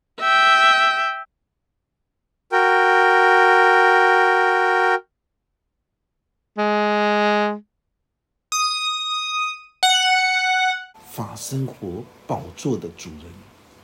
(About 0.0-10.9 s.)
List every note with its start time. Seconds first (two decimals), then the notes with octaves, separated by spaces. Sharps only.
0.20 E5 G5
2.52 F#4 A#4 G5
6.58 G#3
8.52 D#6
9.83 F#5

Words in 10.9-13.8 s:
法身活宝座的主人。